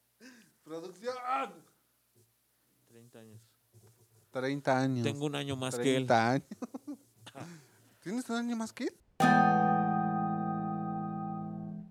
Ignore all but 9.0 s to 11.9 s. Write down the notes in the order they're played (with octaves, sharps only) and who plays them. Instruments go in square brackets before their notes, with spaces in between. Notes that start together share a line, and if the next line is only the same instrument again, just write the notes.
[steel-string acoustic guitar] A2 B3 G#5 [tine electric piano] E3 G#3 G6 [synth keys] G5 D#6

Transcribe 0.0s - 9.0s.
Producción. 30 años. 30 años. Tengo un año más que él. 30 años. ¿Tienes un año más que él?